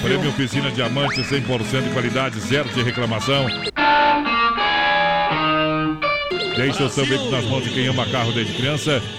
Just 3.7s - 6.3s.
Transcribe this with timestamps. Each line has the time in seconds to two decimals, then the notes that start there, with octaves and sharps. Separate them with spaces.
3.78 D4 F4
4.27 A#3
4.58 G#4 D5
5.31 D#3
6.03 D5